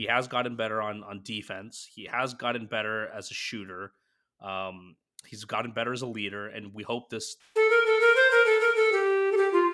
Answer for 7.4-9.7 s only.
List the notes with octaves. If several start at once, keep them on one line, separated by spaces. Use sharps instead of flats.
A4
A#4
A4
A#4
C5
A#4
A4
A#4
A4
G4
A4
G4
F4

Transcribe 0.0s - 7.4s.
has gotten better on on defense. He has gotten better as a shooter. Um, he's gotten better as a leader, and we hope this